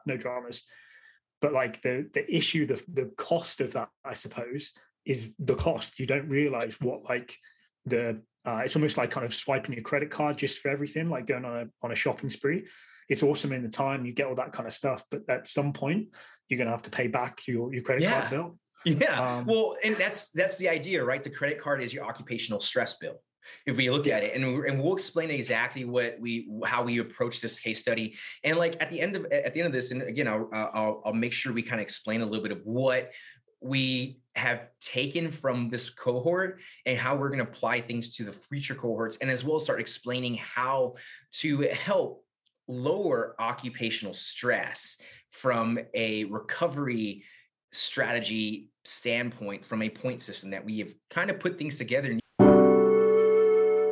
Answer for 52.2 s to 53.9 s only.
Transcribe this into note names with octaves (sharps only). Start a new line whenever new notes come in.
C3 G3 D4 F#4 A4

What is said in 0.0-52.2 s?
No dramas. But like the the issue, the the cost of that, I suppose, is the cost. You don't realize what like the uh, it's almost like kind of swiping your credit card just for everything, like going on a on a shopping spree it's awesome in the time you get all that kind of stuff but at some point you're going to have to pay back your, your credit yeah. card bill. Yeah. Um, well and that's that's the idea right? The credit card is your occupational stress bill. If we look at it and, and we'll explain exactly what we how we approach this case study. And like at the end of at the end of this and again i'll i'll, I'll make sure we kind of explain a little bit of what we have taken from this cohort and how we're going to apply things to the future cohorts and as well start explaining how to help lower occupational stress from a recovery strategy standpoint from a point system that we have kind of put things together and